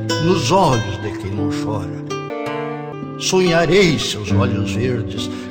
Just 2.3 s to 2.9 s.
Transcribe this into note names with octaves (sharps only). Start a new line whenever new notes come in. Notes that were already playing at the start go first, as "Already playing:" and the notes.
Already playing: A3 A#3 D4
D3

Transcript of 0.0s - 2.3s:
nos olhos de quem não chora.